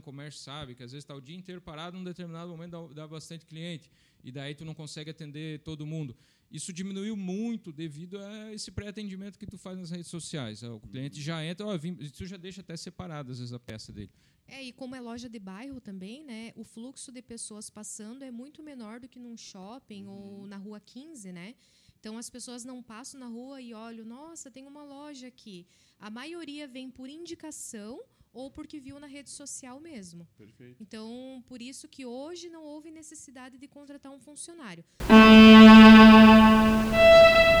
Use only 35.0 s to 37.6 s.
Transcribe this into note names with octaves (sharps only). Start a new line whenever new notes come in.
A3
E5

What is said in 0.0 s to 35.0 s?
comércio sabe, que às vezes está o dia inteiro parado, num determinado momento dá, dá, bastante cliente e daí tu não consegue atender todo mundo. Isso diminuiu muito devido a esse pré-atendimento que tu faz nas redes sociais. O cliente já entra, ó, vim, tu já deixa até separado às vezes a peça dele. É, e como é loja de bairro também, né? O fluxo de pessoas passando é muito menor do que num shopping uhum. ou na rua 15, né? Então as pessoas não passam na rua e olham, nossa, tem uma loja aqui. A maioria vem por indicação ou porque viu na rede social mesmo. Perfeito. Então, por isso que hoje não houve necessidade de contratar um funcionário.